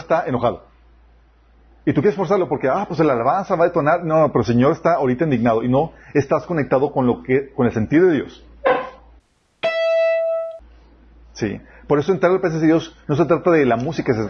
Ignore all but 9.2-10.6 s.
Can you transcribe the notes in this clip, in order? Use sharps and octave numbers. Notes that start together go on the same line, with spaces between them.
E5